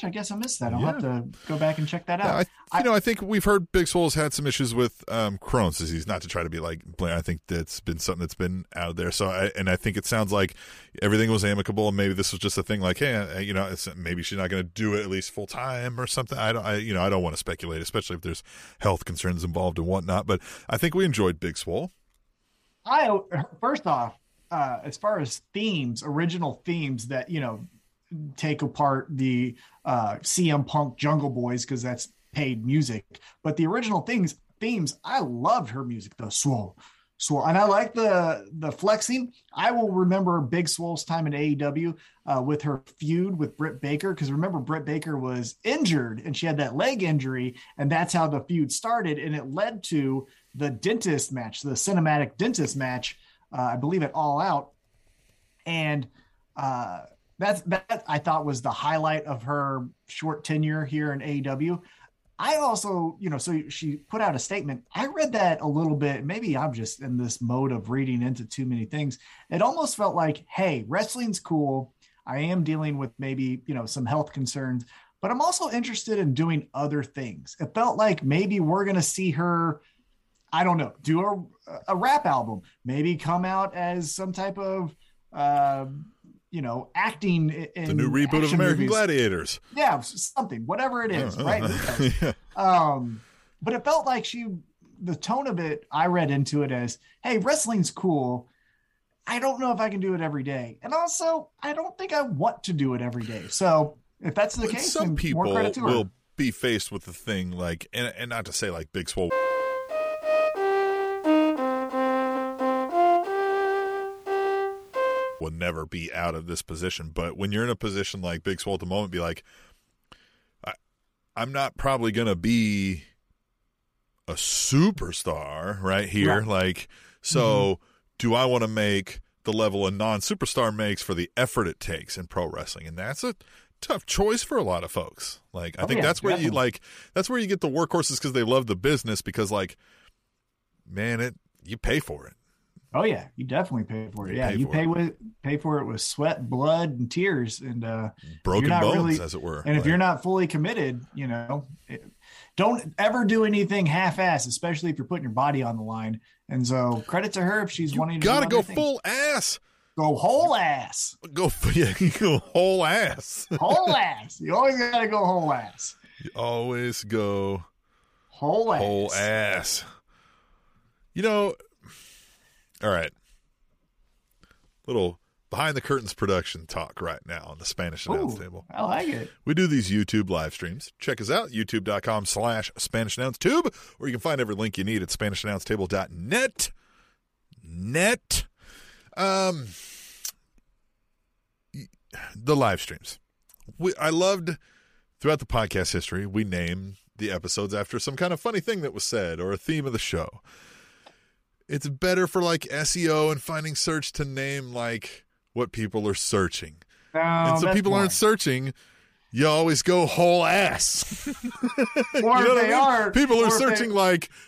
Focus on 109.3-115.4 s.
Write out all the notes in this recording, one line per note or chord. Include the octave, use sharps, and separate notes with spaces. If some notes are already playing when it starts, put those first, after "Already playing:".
Already playing: C5
D#5
D#5
G4
D#4
C4
C4
C4
F4
G4
G4
C5